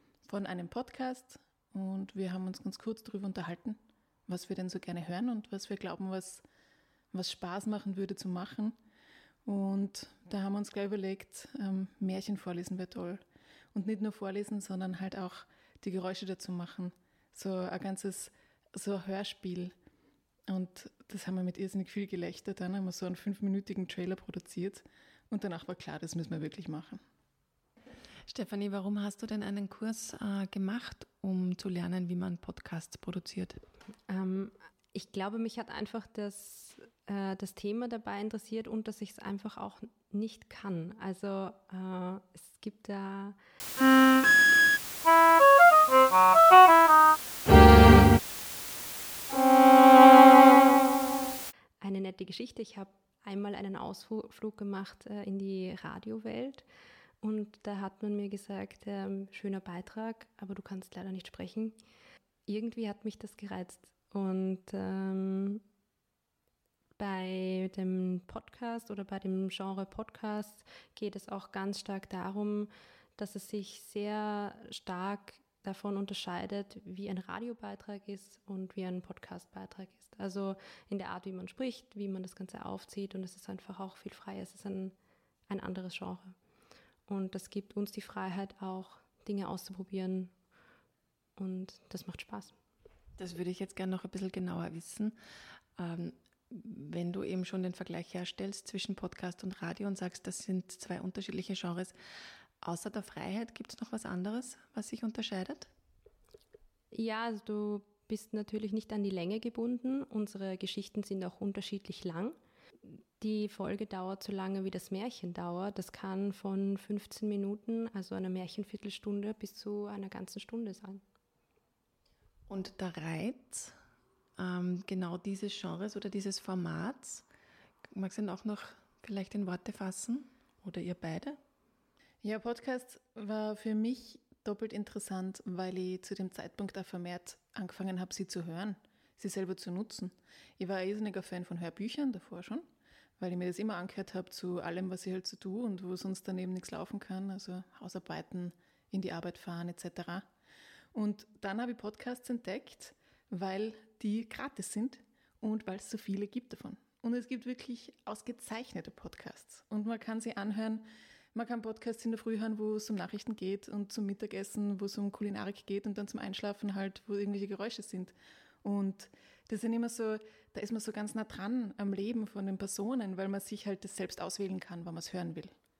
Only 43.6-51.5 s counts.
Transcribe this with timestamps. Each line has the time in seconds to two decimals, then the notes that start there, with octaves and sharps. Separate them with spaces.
43.79 C4
44.25 G#6
45.06 E4
45.40 C#5
45.59 F5
45.71 D#5
45.90 C4
46.12 F#3
46.34 E5
46.51 F#4
46.68 E4
46.88 D#4
47.47 D2 G2 A#3 G4
49.36 C4 C#4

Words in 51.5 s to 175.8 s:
eine nette Geschichte. Ich habe einmal einen Ausflug gemacht äh, in die Radiowelt und da hat man mir gesagt, ähm, schöner Beitrag, aber du kannst leider nicht sprechen. Irgendwie hat mich das gereizt und ähm, bei dem Podcast oder bei dem Genre Podcast geht es auch ganz stark darum, dass es sich sehr stark davon unterscheidet, wie ein Radiobeitrag ist und wie ein Podcastbeitrag ist. Also in der Art, wie man spricht, wie man das Ganze aufzieht und es ist einfach auch viel freier. Es ist ein, ein anderes Genre. Und das gibt uns die Freiheit, auch Dinge auszuprobieren und das macht Spaß. Das würde ich jetzt gerne noch ein bisschen genauer wissen. Ähm, wenn du eben schon den Vergleich herstellst zwischen Podcast und Radio und sagst, das sind zwei unterschiedliche Genres, außer der Freiheit gibt es noch was anderes, was sich unterscheidet? Ja, also du bist natürlich nicht an die Länge gebunden. Unsere Geschichten sind auch unterschiedlich lang. Die Folge dauert so lange, wie das Märchen dauert. Das kann von 15 Minuten, also einer Märchenviertelstunde, bis zu einer ganzen Stunde sein. Und der Reiz ähm, genau dieses Genres oder dieses Formats, magst du ihn auch noch vielleicht in Worte fassen? Oder ihr beide? Ja, Podcast war für mich doppelt interessant, weil ich zu dem Zeitpunkt auch vermehrt angefangen habe, sie zu hören, sie selber zu nutzen. Ich war ein irrsinniger Fan von Hörbüchern davor schon, weil ich mir das immer angehört habe zu allem, was ich halt so tue und wo sonst daneben nichts laufen kann, also Hausarbeiten, in die Arbeit fahren etc. Und dann habe ich Podcasts entdeckt, weil die gratis sind und weil es so viele gibt davon. Und es gibt wirklich ausgezeichnete Podcasts. Und man kann sie anhören. Man kann Podcasts in der Früh hören, wo es um Nachrichten geht und zum Mittagessen, wo es um Kulinarik geht und dann zum Einschlafen halt, wo irgendwelche Geräusche sind. Und das sind immer so, da ist man so ganz nah dran am Leben von den Personen, weil man sich halt das selbst auswählen kann, wann man es hören will.